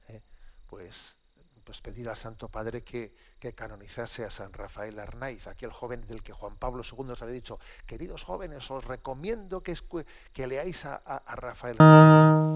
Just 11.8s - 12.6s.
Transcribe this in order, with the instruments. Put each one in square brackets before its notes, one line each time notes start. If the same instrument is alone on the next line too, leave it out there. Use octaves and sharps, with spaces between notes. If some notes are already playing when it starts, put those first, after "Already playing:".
Already playing: [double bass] D#3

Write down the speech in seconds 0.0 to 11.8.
eh, pues, pues pedir al Santo Padre que, que canonizase a San Rafael Arnaiz, aquel joven del que Juan Pablo II nos había dicho, queridos jóvenes, os recomiendo que, leáis a, a- Rafael